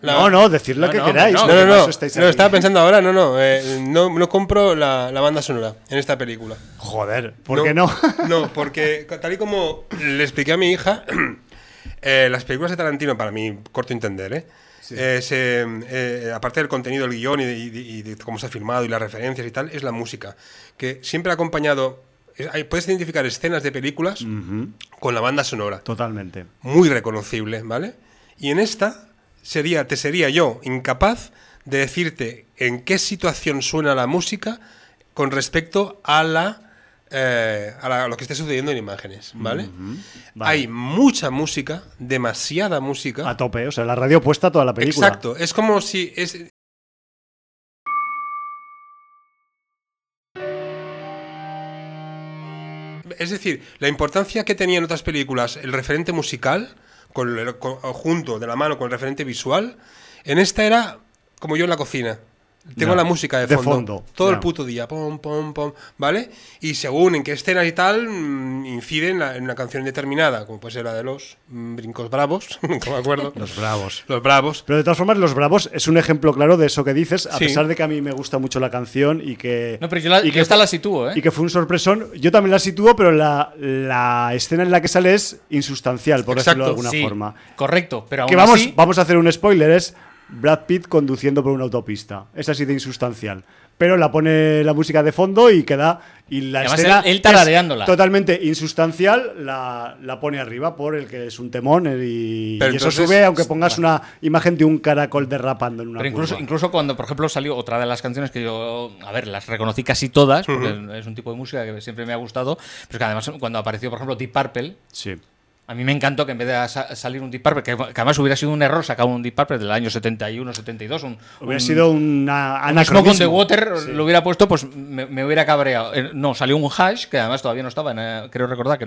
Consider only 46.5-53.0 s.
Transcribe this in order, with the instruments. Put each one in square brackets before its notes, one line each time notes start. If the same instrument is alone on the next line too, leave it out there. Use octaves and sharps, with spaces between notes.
[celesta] D6 C#7
[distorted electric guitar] D#3 C#5 [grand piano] F#4 D5
[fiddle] G5
G4 F5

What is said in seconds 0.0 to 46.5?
la- No, no, decir lo No, que no, queráis. no, No, no, no, estaba pensando ahora, no, no, eh, no, no compro la, la banda sonora en esta película. Joder, ¿por qué no? No, porque tal y como le expliqué a mi hija, eh, las películas de Tarantino, para mi corto entender, ¿eh? Eh, se, eh, aparte del contenido del guion y de, y de- y de cómo se ha filmado y las referencias y tal, es la música, que siempre ha acompañado... hay- puedes identificar escenas de películas con la banda sonora Totalmente. muy reconocible, ¿vale? Y en esta sería, te sería yo incapaz de decirte en qué situación suena la música con respecto a la, eh, a, la- a lo que esté sucediendo en imágenes, ¿vale? Vale. Hay mucha música, demasiada música. A tope, o sea, la radio puesta toda la película. Exacto, es como si, es,